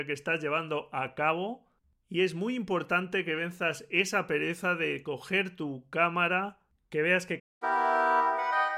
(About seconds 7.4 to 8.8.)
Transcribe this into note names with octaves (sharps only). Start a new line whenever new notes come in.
B3 E4 G4 A#4
B4 F#5
D#5 G5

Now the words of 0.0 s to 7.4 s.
que estás llevando a cabo. Y es muy importante que venzas esa pereza de coger tu cámara, que veas que